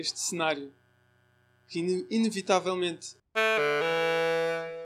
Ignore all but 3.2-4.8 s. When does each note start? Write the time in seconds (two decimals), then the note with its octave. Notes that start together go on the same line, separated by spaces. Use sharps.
3.36 A3
3.58 D3
3.81 E3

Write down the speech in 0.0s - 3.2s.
este cenário que inevitavelmente